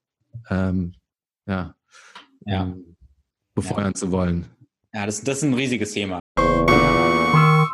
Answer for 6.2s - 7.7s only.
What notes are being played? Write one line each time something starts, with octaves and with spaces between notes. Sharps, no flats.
F#1 E2 C5 C#6
A#2 D3 C#6
D#3 C6 D#6 E6